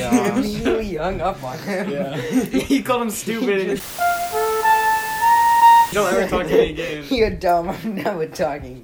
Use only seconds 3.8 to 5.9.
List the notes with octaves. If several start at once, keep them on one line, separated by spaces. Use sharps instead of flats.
F5
A4
A5
A#5
A#5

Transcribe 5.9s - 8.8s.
don't ever talk to me again. You're dumb. I'm never talking